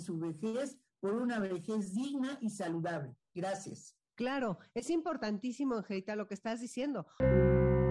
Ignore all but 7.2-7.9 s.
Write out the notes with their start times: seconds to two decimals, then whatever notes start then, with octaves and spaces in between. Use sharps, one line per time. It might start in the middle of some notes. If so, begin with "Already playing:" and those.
Already playing: C2 C4
7.31 F#3